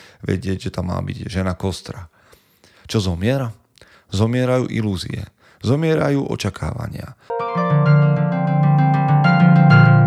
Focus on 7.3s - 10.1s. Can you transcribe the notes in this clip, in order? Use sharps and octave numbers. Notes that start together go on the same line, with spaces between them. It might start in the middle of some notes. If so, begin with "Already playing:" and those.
Already playing: A#4 C5 F5 A#5
A#3 D6
C6
F3 D5 D6
D3
D3 F5 F6
A#3
D3
C4
C4
G3
C4
G3
D3
F3 F5 F6
F3
C4
A#2 F5 F6
F3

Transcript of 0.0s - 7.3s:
vedieť, že tam má byť žena kostra? Čo zomiera? Zomierajú ilúzie. Zomierajú očakávania.